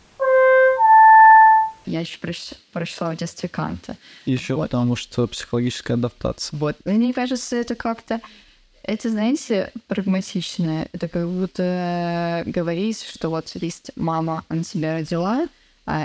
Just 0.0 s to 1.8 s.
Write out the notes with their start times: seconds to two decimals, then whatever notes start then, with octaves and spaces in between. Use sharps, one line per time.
0.21 C5
0.79 A5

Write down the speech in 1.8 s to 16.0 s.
я еще прочла в детстве Канта. Еще вот. потому что психологическая адаптация. Вот. Мне кажется, это как-то это, знаете, прагматично. Это как будто говорить, что вот есть мама, она тебя родила, а